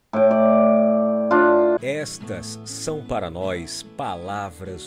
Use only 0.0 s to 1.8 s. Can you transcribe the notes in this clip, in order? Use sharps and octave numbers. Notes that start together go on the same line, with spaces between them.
A2 G5
D5
D4 F4